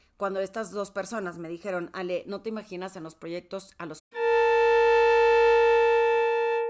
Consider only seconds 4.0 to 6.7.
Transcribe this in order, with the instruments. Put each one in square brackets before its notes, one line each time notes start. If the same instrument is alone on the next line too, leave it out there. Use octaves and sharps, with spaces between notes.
[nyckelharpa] A#4 A5